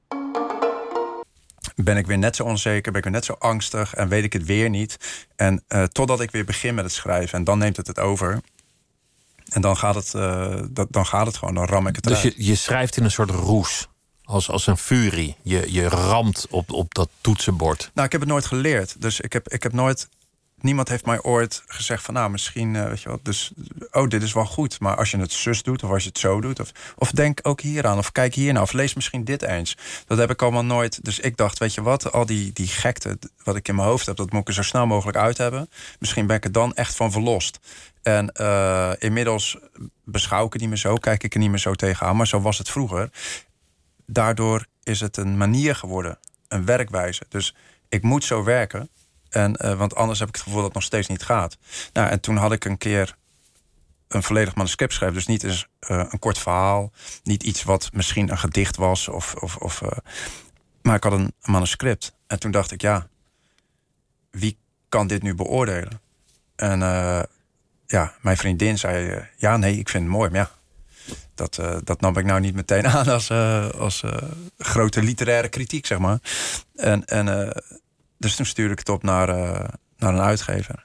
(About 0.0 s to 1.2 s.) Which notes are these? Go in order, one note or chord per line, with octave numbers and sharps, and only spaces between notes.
C#4
A#3 D4
G#3 A4
A#4 D5 E5
F4 A#4